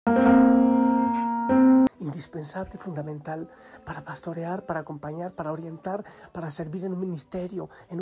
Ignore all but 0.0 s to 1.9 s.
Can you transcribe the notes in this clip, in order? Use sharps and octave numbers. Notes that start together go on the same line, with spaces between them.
A#3
C4
A#3
C4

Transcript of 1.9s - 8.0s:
indispensable fundamental para pastorear, para acompañar, para orientar, para servir en un ministerio, en